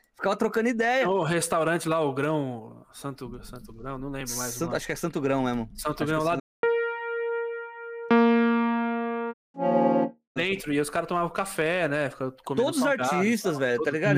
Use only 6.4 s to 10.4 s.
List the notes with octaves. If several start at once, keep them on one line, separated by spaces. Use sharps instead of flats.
A#4
A#3
D#2 F3 C#4